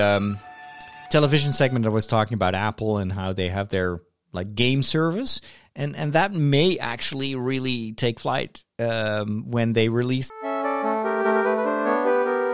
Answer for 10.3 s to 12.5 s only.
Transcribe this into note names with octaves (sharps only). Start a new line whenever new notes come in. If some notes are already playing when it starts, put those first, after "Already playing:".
Already playing: A4
C#4 E5
A4 D5
A3 A4
G4 A#4
A3 A#4
A#4
A3 B4
B4
D4 C5
B3 C#5
G4 B4
B3 A#4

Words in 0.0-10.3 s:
um, television segment, I was talking about Apple and how they have their like game service, and and that may actually really take flight um, when they release